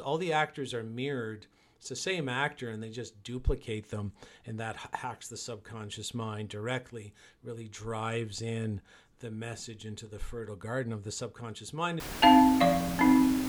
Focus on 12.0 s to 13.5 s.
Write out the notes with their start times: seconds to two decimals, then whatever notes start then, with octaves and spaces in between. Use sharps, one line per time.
12.22 C4 D#4 F5 A5
12.61 F3 D5 F5
12.99 C4 D#4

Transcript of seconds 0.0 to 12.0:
All the actors are mirrored. It's the same actor, and they just duplicate them, and that hacks the subconscious mind directly, really drives in the message into the fertile garden of the subconscious mind.